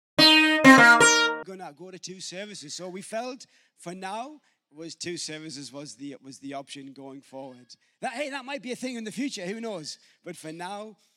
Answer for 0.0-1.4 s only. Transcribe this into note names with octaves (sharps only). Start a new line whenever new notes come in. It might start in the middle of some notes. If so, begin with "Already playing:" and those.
D#4
C4
A#3
A#4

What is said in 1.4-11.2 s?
going to go to two services. So we felt for now, was two services was the was the option going forward. That hey, that might be a thing in the future. Who knows? But for now,